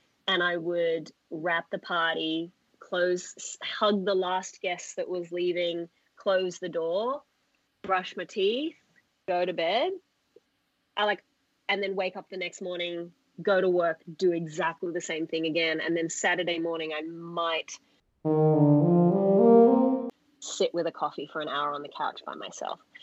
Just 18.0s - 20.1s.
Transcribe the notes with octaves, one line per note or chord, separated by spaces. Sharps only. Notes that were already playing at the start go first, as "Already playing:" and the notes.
D#3
D3
F3
G3
A#3
C4